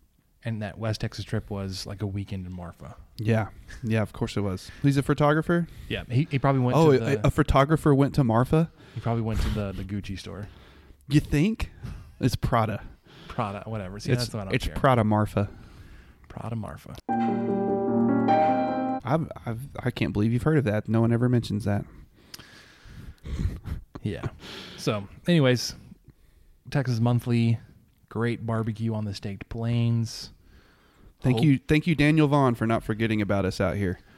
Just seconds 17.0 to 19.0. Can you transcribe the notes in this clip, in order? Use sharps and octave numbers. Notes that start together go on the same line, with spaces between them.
A#2 G5
G3
G3
G3
A#2
C#4
D#4 G5
C4
C4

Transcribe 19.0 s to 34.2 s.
I've, I've I can't believe you've heard of that. No one ever mentions that. Yeah. So, anyways, Texas Monthly, great barbecue on the staked plains. Thank Hope- you, thank you, Daniel Vaughn, for not forgetting about us out here.